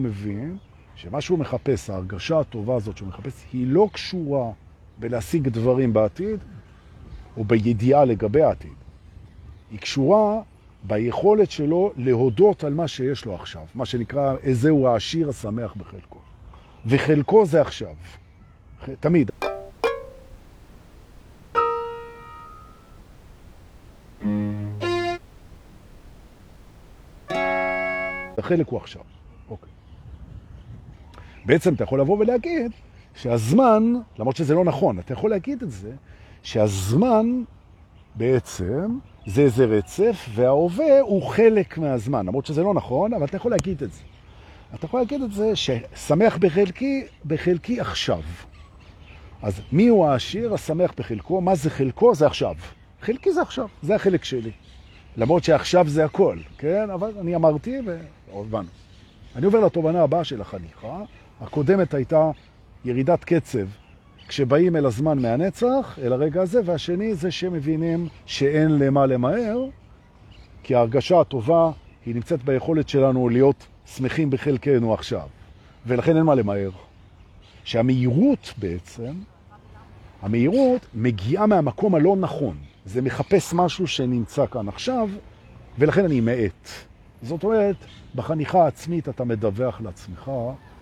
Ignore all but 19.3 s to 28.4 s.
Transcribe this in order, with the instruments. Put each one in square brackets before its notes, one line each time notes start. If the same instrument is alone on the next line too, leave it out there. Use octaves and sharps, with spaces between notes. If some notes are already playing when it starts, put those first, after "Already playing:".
[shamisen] G4 D5 E5
A#4 C5 C#5
[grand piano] A#4 D#6 E6
[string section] G#2
F4
[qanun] F#3 C#4 [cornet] C#5 [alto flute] E5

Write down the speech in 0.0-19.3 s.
מבין שמה שהוא מחפש, ההרגשה הטובה הזאת שהוא מחפש, היא לא קשורה בלהשיג דברים בעתיד, או בידיעה לגבי העתיד. היא קשורה ביכולת שלו להודות על מה שיש לו עכשיו, מה שנקרא, איזהו העשיר השמח בחלקו. וחלקו זה עכשיו. תמיד,